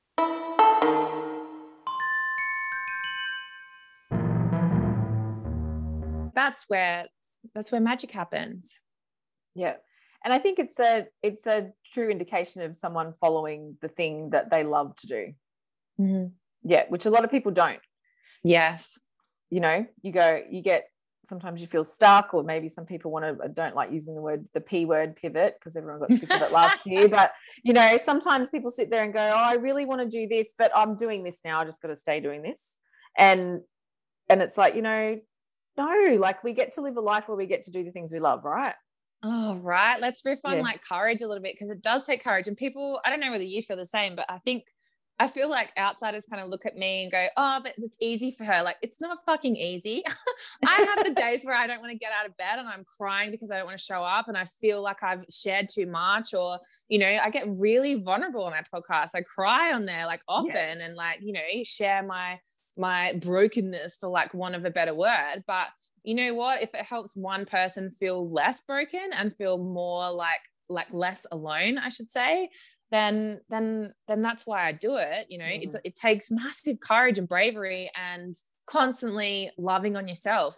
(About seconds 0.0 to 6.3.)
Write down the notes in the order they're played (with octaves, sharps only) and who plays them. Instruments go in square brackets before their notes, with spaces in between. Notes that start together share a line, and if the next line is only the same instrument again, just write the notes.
[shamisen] E4
A4
D#3
[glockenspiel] C6
A6
C#7
G6
D#7
F#7
[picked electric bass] G1 A#2 E3 F#3
E3 F3
D2 A#2 G3
A2
D#2
D#2